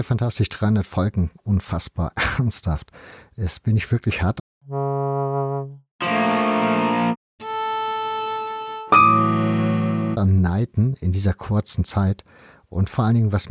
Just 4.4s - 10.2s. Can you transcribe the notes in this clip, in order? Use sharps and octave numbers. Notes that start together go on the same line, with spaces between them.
C#3
F3 A3 A#3
A4
A2 E3 F#3 D6 D#6 D#7